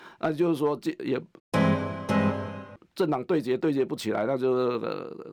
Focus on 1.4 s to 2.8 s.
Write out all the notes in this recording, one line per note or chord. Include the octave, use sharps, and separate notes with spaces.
G2 E3 G#3 C4
G2 E3 G#3 C4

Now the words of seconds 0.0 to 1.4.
那就是说，这也